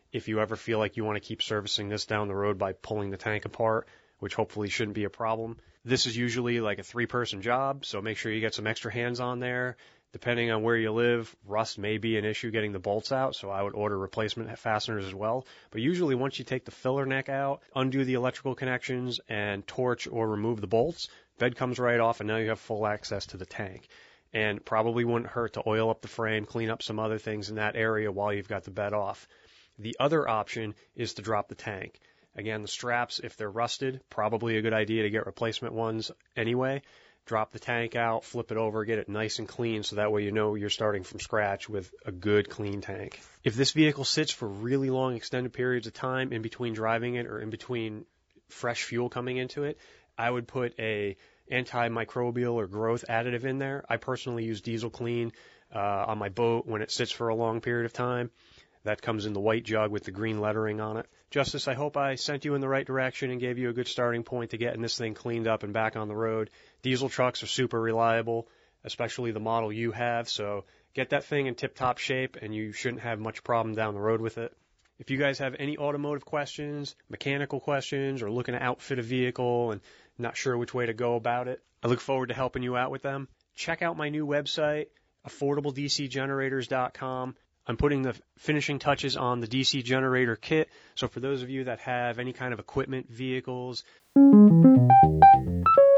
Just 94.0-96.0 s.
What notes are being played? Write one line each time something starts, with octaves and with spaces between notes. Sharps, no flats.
C#4
G#3
E3
C4
B2
G5
D#2
G5
C2
F2
E6
C#5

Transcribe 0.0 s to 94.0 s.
If you ever feel like you want to keep servicing this down the road by pulling the tank apart, which hopefully shouldn't be a problem. This is usually like a three person job, so make sure you get some extra hands on there. Depending on where you live, rust may be an issue getting the bolts out, so I would order replacement fasteners as well. But usually once you take the filler neck out, undo the electrical connections, and torch or remove the bolts, bed comes right off and now you have full access to the tank. And probably wouldn't hurt to oil up the frame, clean up some other things in that area while you've got the bed off. The other option is to drop the tank. Again, the straps, if they're rusted, probably a good idea to get replacement ones anyway drop the tank out, flip it over, get it nice and clean so that way you know you're starting from scratch with a good clean tank. If this vehicle sits for really long extended periods of time in between driving it or in between fresh fuel coming into it, I would put a antimicrobial or growth additive in there. I personally use Diesel Kleen uh, on my boat when it sits for a long period of time. That comes in the white jug with the green lettering on it. Justice, I hope I sent you in the right direction and gave you a good starting point to getting this thing cleaned up and back on the road. Diesel trucks are super reliable, especially the model you have, so Get that thing in tip top shape and you shouldn't have much problem down the road with it. If you guys have any automotive questions, mechanical questions, or looking to outfit a vehicle and not sure which way to go about it, I look forward to helping you out with them. Check out my new website, affordabledcgenerators.com. I'm putting the finishing touches on the DC generator kit. So for those of you that have any kind of equipment, vehicles,